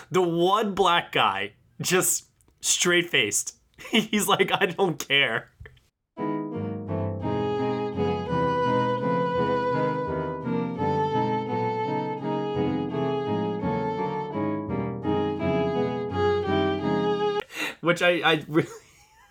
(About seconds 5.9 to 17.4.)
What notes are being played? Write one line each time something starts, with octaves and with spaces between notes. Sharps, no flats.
D#3 G#3 B3 E4
G#2 D#3 F#3 A#3
G2 E3 A3 C4
E2 B2 G#3 C4 D#4 G#4
B2 G#3 C4 D#4
F#2 C#3 F3 G#3 B3 G#4
E2 C3 E3 G3 B4
B2 G#3 C4 D#4
C#3 F3 A3 C4 B4
E2 C3 E3 G#3 B3
C3 D#3 G#3
E2 C3 D#3
C3 F3 A#3 D4 A#4
F#2 D3 G3 B3 A4
B2 G#3 C4 D#4
A#2 F#3 B3 A4
C#3 F#3 B3 D#4
C#3 F#3 A#3 D#4 G#4
F2 C3 D#3 G#3 B3
C3 E3 A3 G#4
A2 F3 G#3 C4 D#4
E2 C#3 F#3 A#3 C#4 A4
D3 F#3 A#3
G#2 D#3 G#3 C#4 E4
E2 B2 G3 A#3 C#4
F#2 D#3 G#3 C4 D#4 G#4
F2 C#3 F#3 B3 E4 G#4
B2 G#3 B3
F#2 C#3 F3 G#4
F#2 D#3 G3 C4 E4 G4
C#3 F3 G#3 C4 D#4 G#4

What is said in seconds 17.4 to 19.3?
Which I, I really,